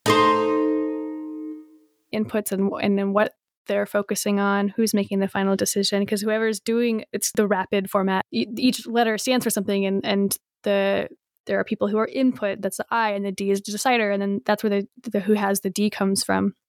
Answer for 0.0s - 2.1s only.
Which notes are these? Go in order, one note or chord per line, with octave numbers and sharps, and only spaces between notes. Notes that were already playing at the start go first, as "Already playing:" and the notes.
D#4 A4 C5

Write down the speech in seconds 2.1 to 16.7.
inputs and and then what they're focusing on who's making the final decision because whoever's doing it's the rapid format each letter stands for something and and the there are people who are input that's the i and the d is the decider and then that's where the, the who has the d comes from.